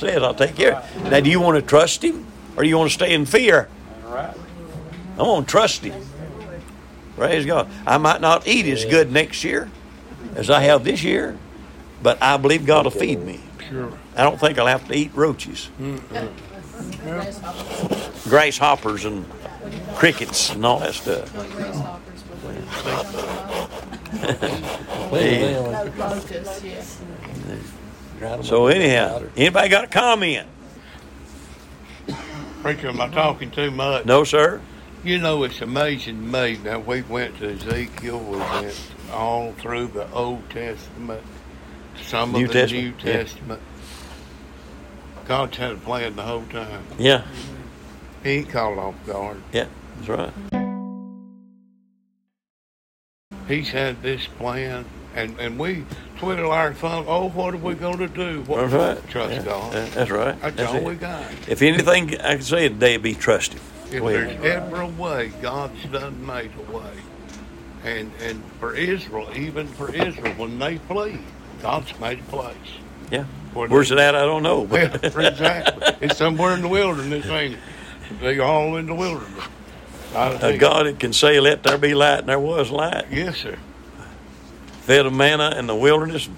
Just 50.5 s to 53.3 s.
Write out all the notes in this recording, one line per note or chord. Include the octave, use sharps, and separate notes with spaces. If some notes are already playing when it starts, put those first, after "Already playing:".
G3 B3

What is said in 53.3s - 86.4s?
He's had this plan, and, and we twiddle our thumb. Oh, what are we going to do? What, That's right. Trust Yeah, God. yeah, That's right. That's, That's all it. we got. If anything I can say today, be trusted. If Go there's ever a way, God's done made a way. And and for Israel, even for Israel, when they flee, God's made a place. Yeah. Where Where's they- it at? I don't know. Well, exactly. It's somewhere in the wilderness, ain't it? They all in the wilderness. I a think- God that can say, "Let there be light," and there was light. Yes, sir. Fed a manna in the wilderness,